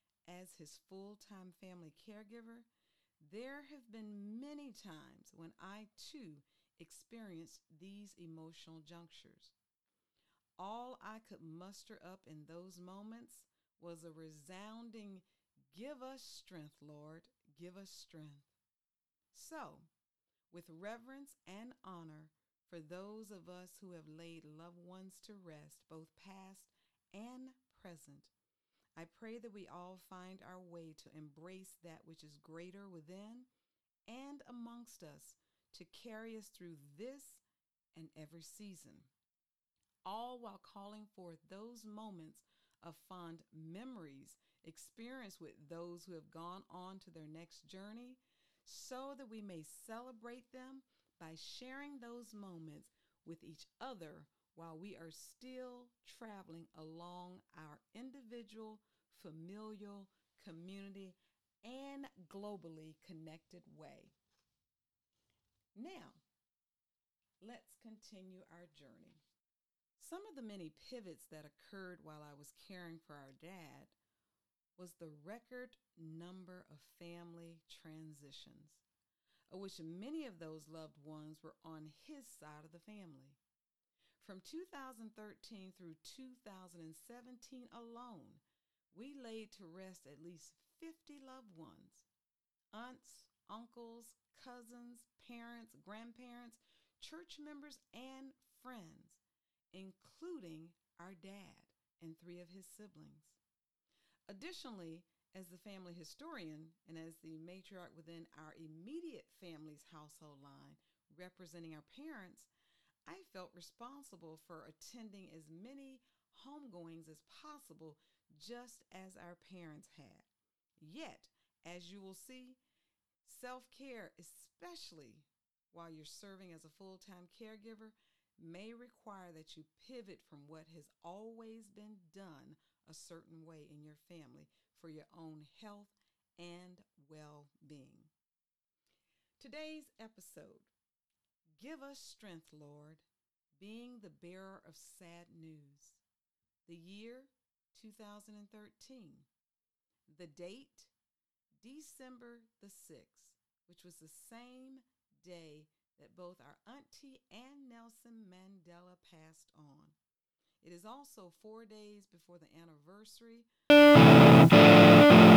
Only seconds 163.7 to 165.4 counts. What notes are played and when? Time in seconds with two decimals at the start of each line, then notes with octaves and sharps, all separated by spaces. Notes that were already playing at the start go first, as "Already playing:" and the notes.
Already playing: D4
163.95 C3 E3 A3
164.52 A2 F3 A3 D4
165.10 A2 F3 A3